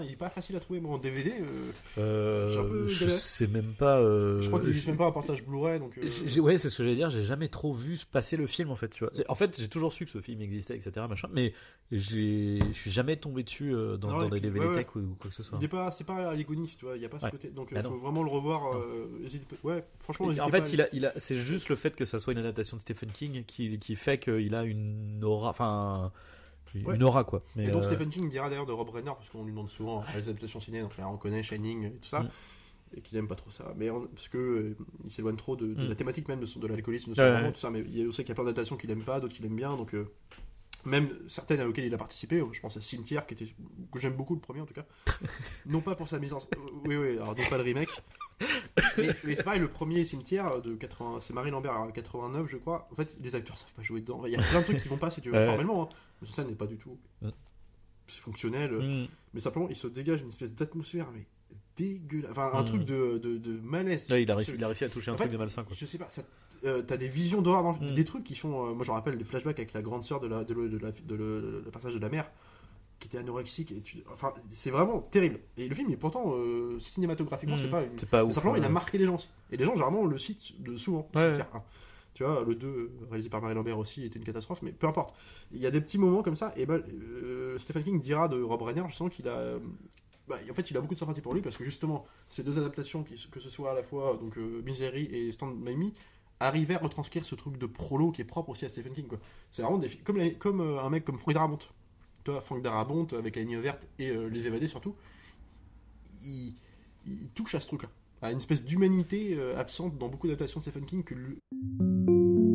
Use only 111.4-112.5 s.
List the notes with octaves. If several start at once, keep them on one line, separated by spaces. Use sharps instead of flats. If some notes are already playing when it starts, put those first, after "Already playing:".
C4
F#3
F4
A3